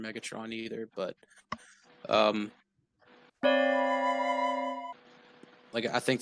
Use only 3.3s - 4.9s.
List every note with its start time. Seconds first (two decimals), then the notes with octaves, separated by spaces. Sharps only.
3.43 C4 C#5 D5 F5 B5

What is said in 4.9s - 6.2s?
like I think